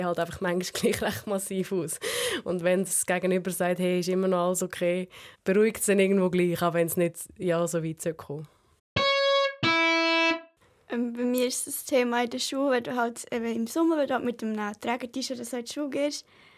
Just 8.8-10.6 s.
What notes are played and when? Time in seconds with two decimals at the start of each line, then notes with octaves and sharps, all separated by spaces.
8.97 C#5
9.64 E4